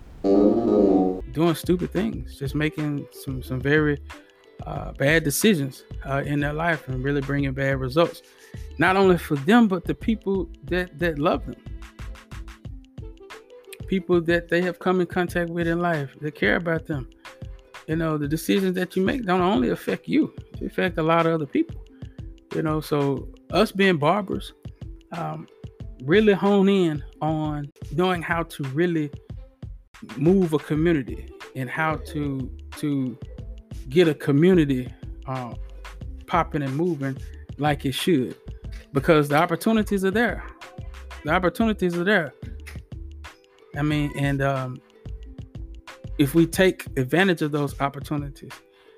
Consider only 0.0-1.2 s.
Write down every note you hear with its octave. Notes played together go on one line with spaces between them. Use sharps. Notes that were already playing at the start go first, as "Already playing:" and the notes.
G2
G#2
A#2
A#2
G#2
G2
F#2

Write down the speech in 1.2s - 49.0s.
doing stupid things, just making some some very uh, bad decisions uh, in their life and really bringing bad results, not only for them but the people that that love them, people that they have come in contact with in life that care about them. You know, the decisions that you make don't only affect you; they affect a lot of other people. You know, so us being barbers, um, really hone in on knowing how to really move a community and how to to get a community uh, popping and moving like it should because the opportunities are there the opportunities are there i mean and um, if we take advantage of those opportunities